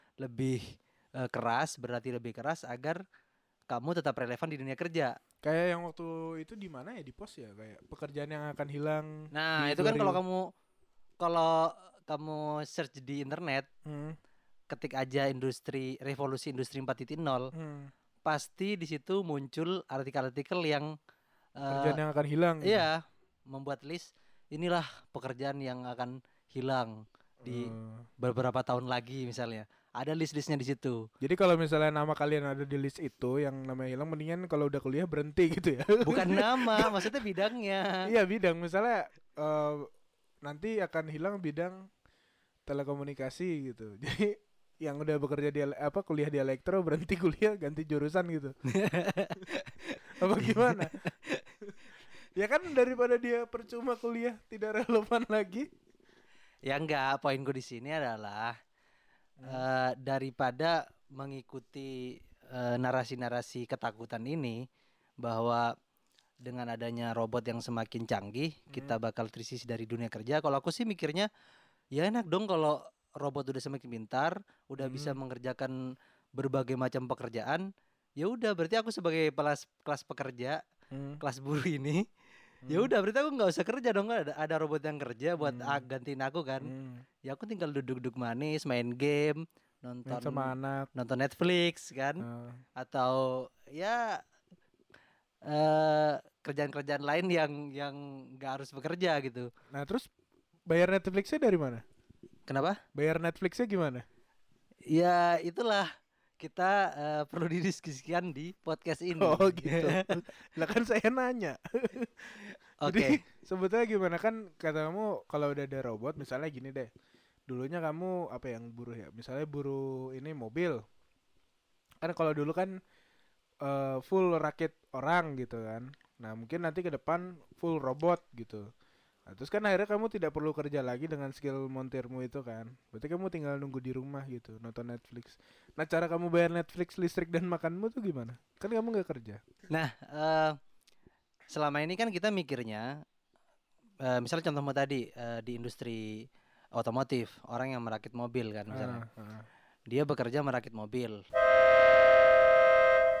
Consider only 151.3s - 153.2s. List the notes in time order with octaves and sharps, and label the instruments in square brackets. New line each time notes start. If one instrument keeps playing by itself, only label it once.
[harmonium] C5 D#5 E5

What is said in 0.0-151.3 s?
lebih eh, keras, berarti lebih keras agar kamu tetap relevan di dunia kerja. Kayak yang waktu itu di mana ya di pos ya kayak pekerjaan yang akan hilang. Nah, itu kan kalau 2000. kamu kalau kamu search di internet, Hmm, ketik aja industri revolusi industri 4.0, hmm. pasti di situ muncul artikel-artikel yang eh, Pekerjaan yang akan hilang. gitu. iya, membuat list inilah pekerjaan yang akan hilang di Eh, beberapa tahun lagi misalnya. Ada list-listnya di situ. Jadi kalau misalnya nama kalian ada di list itu yang namanya hilang mendingan kalau udah kuliah berhenti gitu ya. Bukan nama, maksudnya bidangnya. iya bidang misalnya eh, nanti akan hilang bidang telekomunikasi gitu. Jadi yang udah bekerja di apa kuliah di elektro berhenti kuliah ganti jurusan gitu. apa gimana? ya kan daripada dia percuma kuliah tidak relevan lagi. Ya enggak, poinku di sini adalah eh, daripada mengikuti eh, narasi-narasi ketakutan ini, bahwa dengan adanya robot yang semakin canggih kita bakal tersisi dari dunia kerja. Kalau aku sih mikirnya ya enak dong kalau robot udah semakin pintar, udah bisa mengerjakan berbagai macam pekerjaan. Ya udah berarti aku sebagai kelas kelas pekerja, Hmm. kelas buruh ini ya udah berarti aku nggak usah kerja dong ada ada robot yang kerja buat ah, gantiin aku kan. Hmm. Ya aku tinggal duduk-duduk manis, main game, Main nonton sama anak. nonton Netflix kan Ah. atau ya kerjaan-kerjaan lain yang yang nggak harus bekerja gitu. Nah terus bayar Netflixnya dari mana? Kenapa? Bayar Netflixnya gimana? Ya itulah kita eh, perlu didiskusikan di podcast ini. Oh gitu. lah kan saya nanya. Oke. Jadi sebetulnya gimana kan kata kamu kalau udah ada robot misalnya gini deh. Dulunya kamu apa yang buruh ya? Misalnya buruh ini mobil. Kan kalau dulu kan eh, full rakit orang gitu kan. Nah, mungkin nanti ke depan full robot gitu. Nah, terus kan akhirnya kamu tidak perlu kerja lagi dengan skill montirmu itu kan. Berarti kamu tinggal nunggu di rumah gitu, nonton Netflix. Nah, cara kamu bayar Netflix, listrik dan makanmu tuh gimana? Kan kamu nggak kerja. Nah, eh selama ini kan kita mikirnya eh misalnya contohmu tadi eh, di industri otomotif, orang yang merakit mobil kan misalnya. Ah, ah. Dia bekerja merakit mobil.